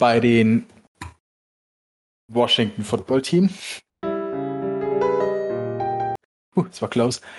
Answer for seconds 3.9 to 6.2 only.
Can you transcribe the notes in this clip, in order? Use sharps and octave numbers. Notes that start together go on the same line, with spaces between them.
G3 E4
C#3
G3
G#4
G3
B4
G3 D#5
A#2
A#2 G5
G5